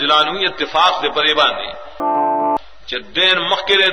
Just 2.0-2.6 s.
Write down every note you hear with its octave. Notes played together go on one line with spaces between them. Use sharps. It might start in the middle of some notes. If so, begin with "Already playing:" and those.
Already playing: F3 A3 C4 D4 C5
D3
A3